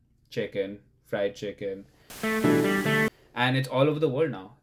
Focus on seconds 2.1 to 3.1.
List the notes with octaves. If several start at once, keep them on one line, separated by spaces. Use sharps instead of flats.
A3
B2 E3 G3 D4 A4
G3
D3 A3